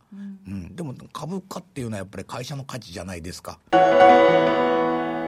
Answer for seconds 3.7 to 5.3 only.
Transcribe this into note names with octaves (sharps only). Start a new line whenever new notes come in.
E3 C#5 F#5
B3
C#5 F#5
B3
E3
B3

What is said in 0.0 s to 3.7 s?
うん、うん、でも、株価っていうのはやっぱり会社の価値じゃないですか。